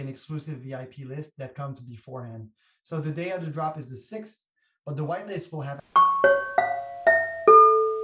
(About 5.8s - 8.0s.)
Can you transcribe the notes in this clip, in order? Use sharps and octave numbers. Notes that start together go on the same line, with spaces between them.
C#6
C#5
F5
E5
A4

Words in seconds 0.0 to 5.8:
an exclusive VIP list that comes beforehand. So the day of the drop is the 6th, but the whitelist will have